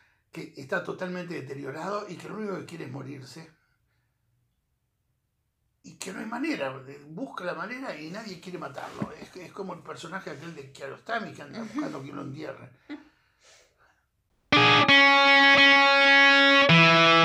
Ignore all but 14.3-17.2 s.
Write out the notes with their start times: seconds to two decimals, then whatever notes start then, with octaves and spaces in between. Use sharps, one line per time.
14.53 D4 G#4
14.89 C#4
15.58 C#4
16.70 E3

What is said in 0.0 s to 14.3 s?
que está totalmente deteriorado y que lo único que quiere es morirse. Y que no hay manera, busca la manera y nadie quiere matarlo. Es, es como el personaje aquel de Kiarostami que anda buscando que lo entierre.